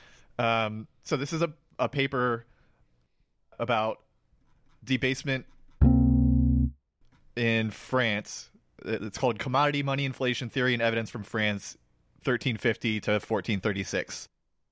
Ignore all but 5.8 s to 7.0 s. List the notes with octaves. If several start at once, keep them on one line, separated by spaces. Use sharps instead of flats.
C#2 C3 A#3 C4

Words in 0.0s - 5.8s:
Um, so this is a a paper about debasement